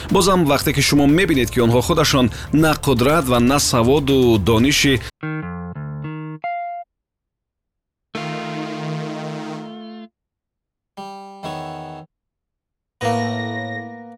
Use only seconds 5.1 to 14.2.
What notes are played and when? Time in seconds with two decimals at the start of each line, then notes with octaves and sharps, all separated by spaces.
5.23 D#3
5.42 F2
5.75 D2
6.04 D#3
6.44 F5
8.15 D#3 A3 F4
10.97 G3
11.43 E2 D#3 E3 B3 C#5 C#6
13.01 A2 A#3 B3 A#6